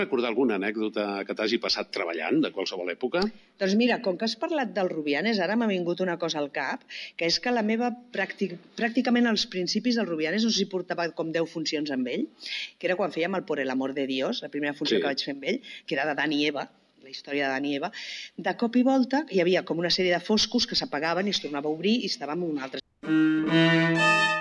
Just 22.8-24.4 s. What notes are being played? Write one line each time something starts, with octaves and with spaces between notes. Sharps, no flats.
D#3
E3
D#5 A5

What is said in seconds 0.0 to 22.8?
recordar alguna anècdota que t'hagi passat treballant de qualsevol època? Doncs mira, com que has parlat del Rubianes, ara m'ha vingut una cosa al cap, que és que la meva pràctic, pràcticament als principis del Rubianes, no sé si portava com 10 funcions amb ell, que era quan fèiem el Por el amor de Dios, la primera funció Sí. que vaig fer amb ell, que era de Dani i Eva, la història de Dani i Eva, de cop i volta hi havia com una sèrie de foscos que s'apagaven i es tornava a obrir i estàvem en una altra